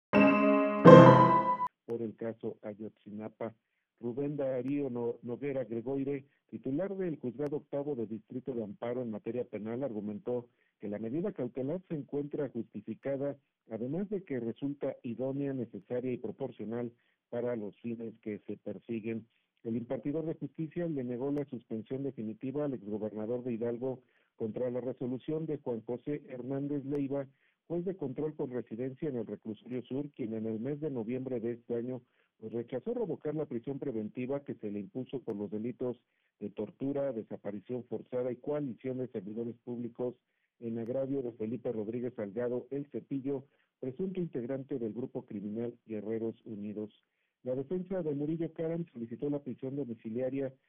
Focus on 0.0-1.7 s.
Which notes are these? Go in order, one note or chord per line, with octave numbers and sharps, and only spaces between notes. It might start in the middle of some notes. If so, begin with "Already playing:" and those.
G#3 C#4 E7
C3 E3 F3 G#3 C5
B5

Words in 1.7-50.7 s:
por el caso Ayotzinapa. Rubén Darío Noguera Gregoire, titular del juzgado octavo de distrito de amparo en materia penal, argumentó que la medida cautelar se encuentra justificada además de que resulta idónea, necesaria y proporcional para los fines que se persiguen. El impartidor de justicia le negó la suspensión definitiva al exgobernador de Hidalgo contra la resolución de Juan José Hernández Leiva, juez de control con residencia en el reclusorio sur, quien en el mes de noviembre de este año pues, rechazó revocar la prisión preventiva que se le impuso por los delitos de tortura, desaparición forzada y coalición de servidores públicos en agravio de Felipe Rodríguez Salgado El Cepillo, presunto integrante del grupo criminal Guerreros Unidos. La defensa de Murillo Caram solicitó la prisión domiciliaria